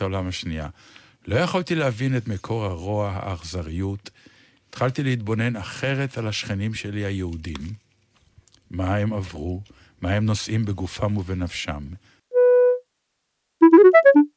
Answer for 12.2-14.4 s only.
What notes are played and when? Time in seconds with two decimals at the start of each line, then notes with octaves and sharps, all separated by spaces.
12.34 B4
13.62 E4
13.72 E4
13.78 G#4
13.83 F#4
13.94 E5
14.05 C#5
14.15 D4